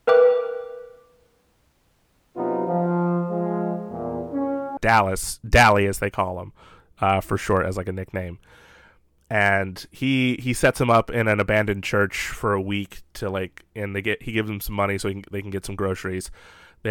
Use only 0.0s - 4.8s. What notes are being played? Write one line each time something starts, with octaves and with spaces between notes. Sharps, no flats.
A#4 B4 E5 G5 D6 F#6
C3 F#3 B3 D#4 F4
F3
F3 G#3
E2 A#2
C#4